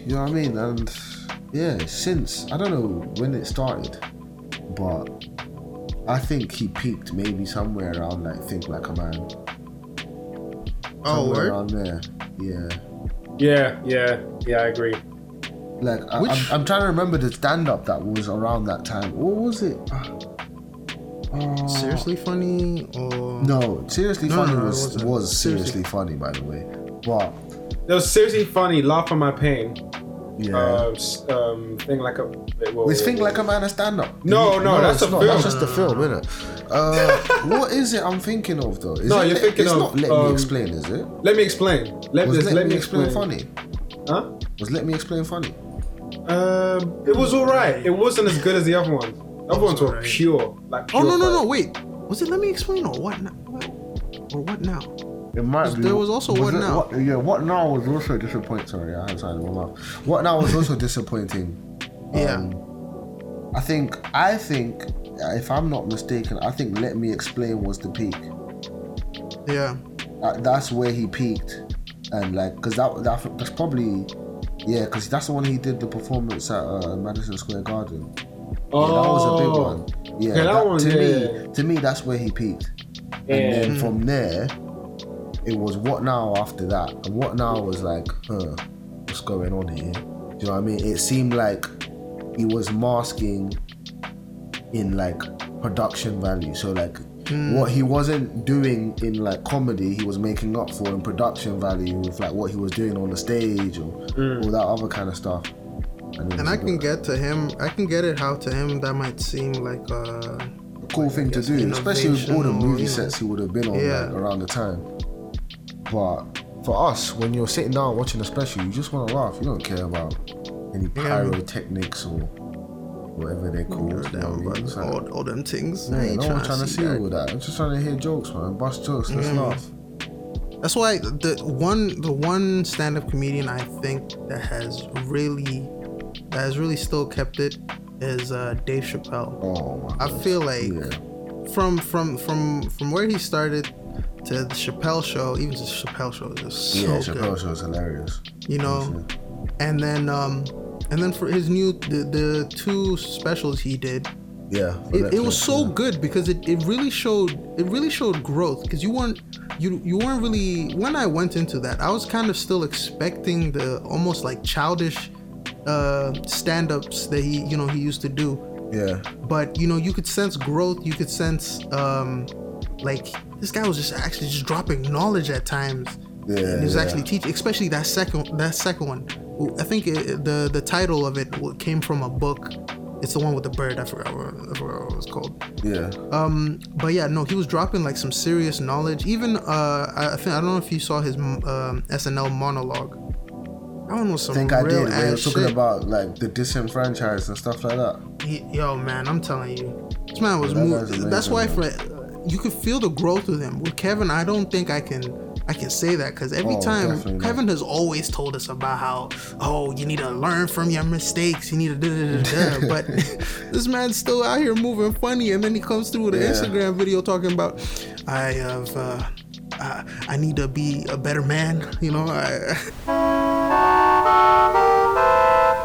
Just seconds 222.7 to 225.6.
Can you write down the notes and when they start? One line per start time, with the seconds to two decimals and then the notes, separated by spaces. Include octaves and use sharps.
222.87 C#4 E4
223.50 D#4 F#4 A5
224.05 F#4 A4 D#5
224.54 G4 A#4
224.96 B4 C5 E5 A5